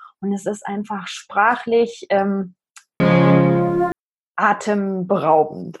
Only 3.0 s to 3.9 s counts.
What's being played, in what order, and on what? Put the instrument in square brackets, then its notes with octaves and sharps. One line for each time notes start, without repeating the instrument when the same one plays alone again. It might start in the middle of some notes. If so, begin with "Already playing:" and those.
Already playing: [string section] C#3 F3 G#3
[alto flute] F4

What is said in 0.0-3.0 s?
Und es ist einfach sprachlich ähm,